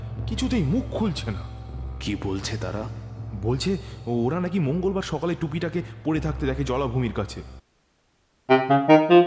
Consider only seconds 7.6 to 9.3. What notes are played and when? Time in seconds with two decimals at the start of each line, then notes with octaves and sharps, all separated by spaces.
8.50 C3
8.69 C#3
8.89 D#3
9.10 F3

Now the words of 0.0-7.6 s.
কিছুতেই মুখ খুলছে না। কি বলছে তারা? বলছে, ওরা নাকি মঙ্গলবার সকালে টুপিটাকে পড়ে থাকতে দেখে জলাভূমির কাছে।